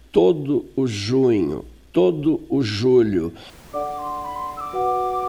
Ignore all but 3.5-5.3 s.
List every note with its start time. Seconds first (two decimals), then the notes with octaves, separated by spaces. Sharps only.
3.73 D4 A4 D5 F#5 D6
3.99 C6
4.23 B5
4.36 C6
4.57 E6
4.61 D6
4.73 F#4 B4 F#5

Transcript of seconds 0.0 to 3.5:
todo o junho, todo o julho